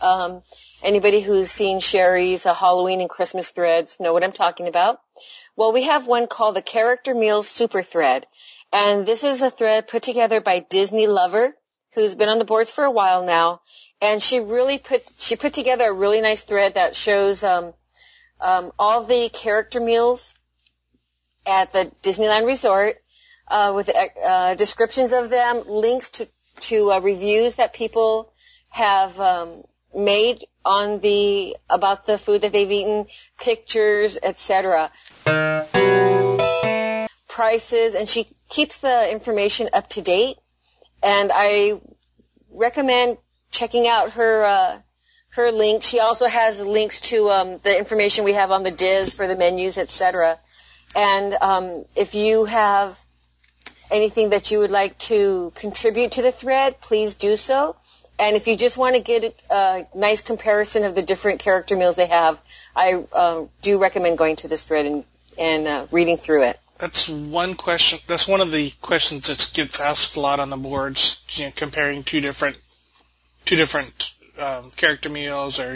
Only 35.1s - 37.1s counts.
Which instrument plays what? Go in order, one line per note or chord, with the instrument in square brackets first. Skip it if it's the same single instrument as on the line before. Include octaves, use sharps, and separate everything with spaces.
[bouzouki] D#3
[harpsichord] B2 G3 B3 [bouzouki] F#3
[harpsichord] B4 A5 [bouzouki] E5
[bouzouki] A3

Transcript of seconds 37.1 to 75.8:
prices, and she keeps the information up to date. And I recommend checking out her uh, her link. She also has links to um, the information we have on the DIS for the menus, etc. And um, if you have anything that you would like to contribute to the thread, please do so. And if you just want to get a nice comparison of the different character meals they have, I uh, do recommend going to this thread and, and uh, reading through it. That's one question. That's one of the questions that gets asked a lot on the boards. You know, comparing two different two different um, character meals, or